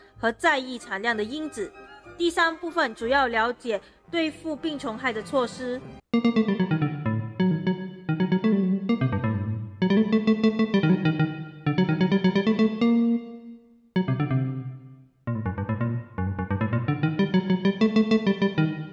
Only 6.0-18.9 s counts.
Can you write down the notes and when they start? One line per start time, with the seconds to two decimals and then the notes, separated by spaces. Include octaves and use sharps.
6.14 A#3
6.25 A#3
6.36 A3
6.48 G3
6.60 F#3
6.71 D#3
6.82 D3
7.06 A2
7.40 F#3
7.51 D#3
7.67 F#3
8.09 D#3
8.20 F#3
8.32 F#3
8.44 A3
8.52 G3
8.62 F#3
8.72 G3
8.89 A#3
9.01 C3
9.12 G2
9.24 A2
9.34 G2
9.46 A2
9.82 F#3
9.90 G3
9.97 A3
10.12 A3
10.27 A3
10.44 A3
10.59 A3
10.74 G3
10.83 D#3
10.90 F#3
11.05 D#3
11.19 D#3
11.66 D3
11.78 F#3
11.89 D#3
12.01 F#3
12.12 G3
12.24 F#3
12.36 G3
12.47 A3
12.59 A3
12.81 A#3
13.96 F#3
14.08 C3
14.20 D3
14.31 C3
15.27 A#2
15.35 A2
15.46 F#2
15.58 G2
15.69 A2
15.81 A#2
16.18 F#2
16.27 G2
16.39 F#2
16.51 G2
16.61 A2
16.73 A#2
16.88 D3
17.03 D#3
17.19 G3
17.34 F#3
17.50 F#3
17.65 G3
17.81 A3
17.96 A3
18.11 A3
18.27 G3
18.42 G3
18.58 D#3